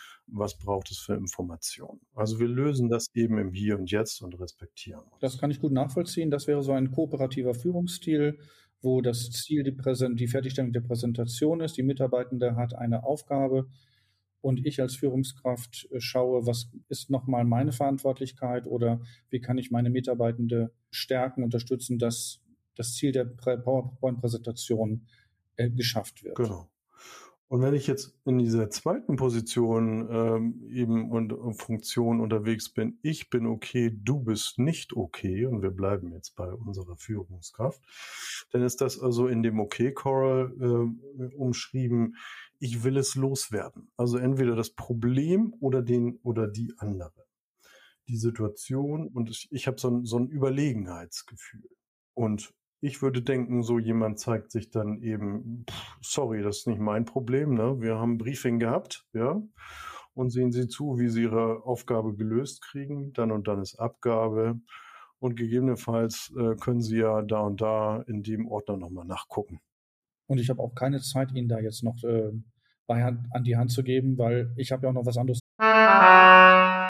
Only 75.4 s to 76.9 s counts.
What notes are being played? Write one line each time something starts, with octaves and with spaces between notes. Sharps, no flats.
A3
A3
G3
F#3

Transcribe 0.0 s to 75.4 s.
was braucht es für Informationen. Also wir lösen das eben im Hier und Jetzt und respektieren uns. Das kann ich gut nachvollziehen. Das wäre so ein kooperativer Führungsstil, wo das Ziel die, Präsent die Fertigstellung der Präsentation ist. Die Mitarbeitende hat eine Aufgabe, und ich als Führungskraft äh, schaue, was ist nochmal meine Verantwortlichkeit oder wie kann ich meine Mitarbeitende stärken, unterstützen, dass das Ziel der PowerPoint-Präsentation äh, geschafft wird. Genau. Und wenn ich jetzt in dieser zweiten Position ähm, eben und Funktion unterwegs bin, ich bin okay, du bist nicht okay, und wir bleiben jetzt bei unserer Führungskraft, dann ist das also in dem Okay-Coral äh, umschrieben, ich will es loswerden. Also entweder das Problem oder den oder die andere. Die Situation und ich, ich habe so ein, so ein Überlegenheitsgefühl. Und ich würde denken, so jemand zeigt sich dann eben, pff, sorry, das ist nicht mein Problem, ne? Wir haben ein Briefing gehabt, ja, und sehen Sie zu, wie Sie Ihre Aufgabe gelöst kriegen. Dann und dann ist Abgabe. Und gegebenenfalls äh, können Sie ja da und da in dem Ordner nochmal nachgucken. Und ich habe auch keine Zeit, Ihnen da jetzt noch äh, bei Hand, an die Hand zu geben, weil ich habe ja auch noch was anderes